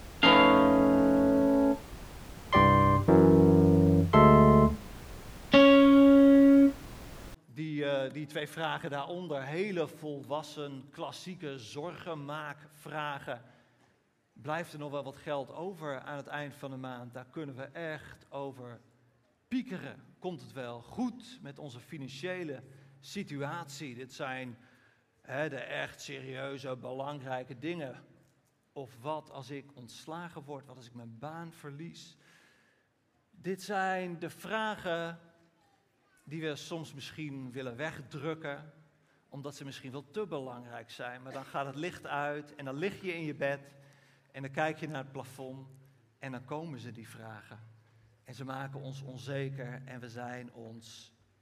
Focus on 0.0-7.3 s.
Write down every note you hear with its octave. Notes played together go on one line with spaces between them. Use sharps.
F2 A3 C#4 D#4 B4 F5
C2 G2 G4 D5 C6
F#2 E3
D2 G#3 A4 E5 C6
C#4 C#5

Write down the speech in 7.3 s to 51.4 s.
die, uh, die twee vragen daaronder, hele volwassen, klassieke zorgenmaakvragen. Blijft er nog wel wat geld over aan het eind van de maand? Daar kunnen we echt over piekeren. Komt het wel goed met onze financiële situatie? Dit zijn hè, de echt serieuze, belangrijke dingen. Of wat als ik ontslagen word? Wat als ik mijn baan verlies? Dit zijn de vragen die we soms misschien willen wegdrukken, omdat ze misschien wel te belangrijk zijn. Maar dan gaat het licht uit en dan lig je in je bed en dan kijk je naar het plafond en dan komen ze die vragen. En ze maken ons onzeker en we zijn ons